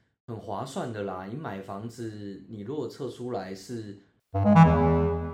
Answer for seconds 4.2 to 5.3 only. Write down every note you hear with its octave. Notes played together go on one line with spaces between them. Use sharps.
G2
G#3
E3
E2